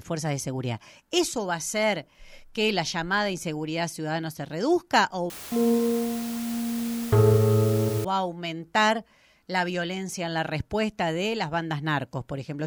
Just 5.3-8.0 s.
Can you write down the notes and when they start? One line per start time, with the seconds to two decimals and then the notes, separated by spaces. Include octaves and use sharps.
5.52 A#3 A#4
7.12 A2 G#4 A4